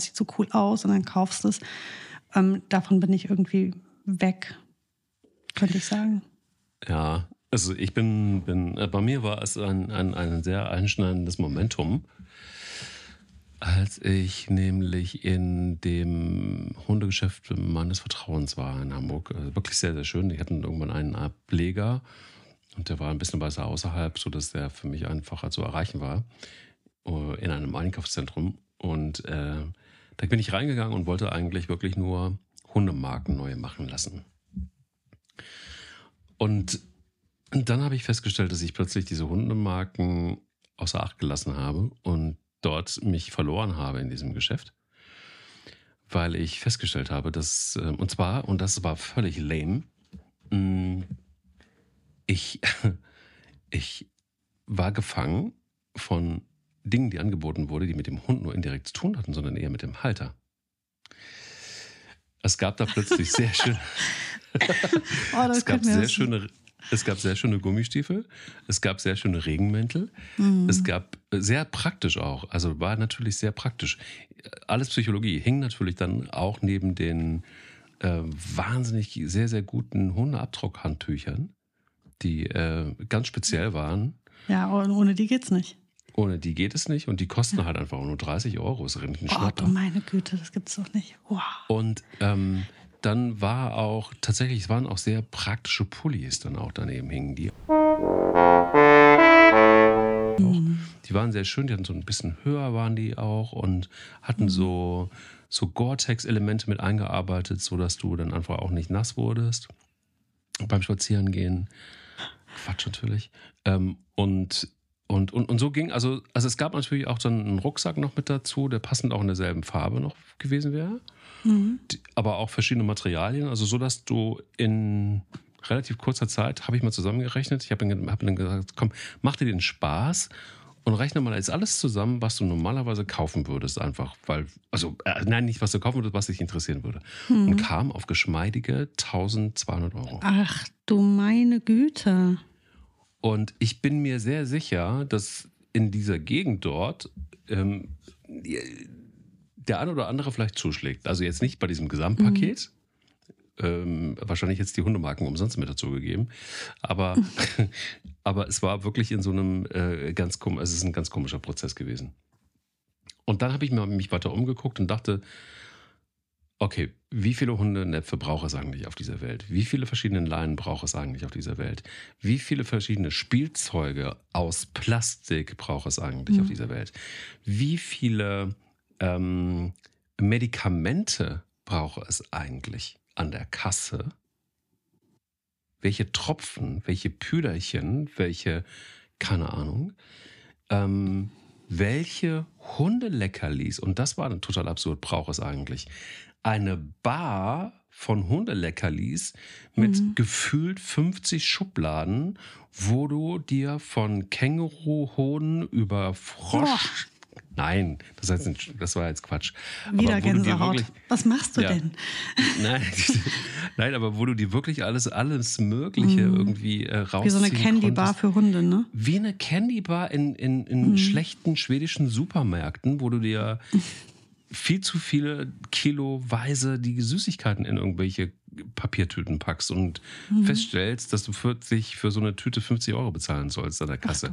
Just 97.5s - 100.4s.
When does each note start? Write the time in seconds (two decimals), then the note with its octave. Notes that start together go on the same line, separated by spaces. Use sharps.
97.69 D#4
97.99 F#1
98.34 F2
98.74 D3
99.18 E4
99.52 A2
99.96 A2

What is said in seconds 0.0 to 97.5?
sieht so cool aus und dann kaufst es. Ähm, davon bin ich irgendwie weg, könnte ich sagen. Ja, also ich bin, bin äh, bei mir war es ein, ein, ein sehr einschneidendes Momentum, als ich nämlich in dem Hundegeschäft meines Vertrauens war in Hamburg. Also wirklich sehr, sehr schön. Die hatten irgendwann einen Ableger und der war ein bisschen weiter außerhalb, sodass der für mich einfacher zu erreichen war, äh, in einem Einkaufszentrum. Und äh, da bin ich reingegangen und wollte eigentlich wirklich nur Hundemarken neu machen lassen. Und dann habe ich festgestellt, dass ich plötzlich diese Hundemarken außer Acht gelassen habe und dort mich verloren habe in diesem Geschäft, weil ich festgestellt habe, dass, ähm, und zwar, und das war völlig lame, mm, ich, ich war gefangen von Dingen, die angeboten wurde, die mit dem Hund nur indirekt zu tun hatten, sondern eher mit dem Halter. Es gab da plötzlich sehr schön. oh, es gab sehr schöne, es gab sehr schöne Gummistiefel, es gab sehr schöne Regenmäntel, mhm. es gab sehr praktisch auch, also war natürlich sehr praktisch. Alles Psychologie hing natürlich dann auch neben den äh, wahnsinnig sehr, sehr guten Hundeabdruckhandtüchern, die äh, ganz speziell waren. Ja, ohne die geht's nicht. Ohne die geht es nicht und die kosten ja. halt einfach nur 30 Euro. Das ist ein oh, du meine Güte, das gibt's doch nicht. Wow. Und ähm, dann war auch tatsächlich, es waren auch sehr praktische Pullis dann auch daneben hingen, die